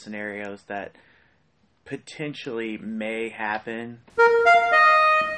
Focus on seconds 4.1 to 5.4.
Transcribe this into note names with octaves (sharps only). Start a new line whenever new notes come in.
A#4
F5
D#5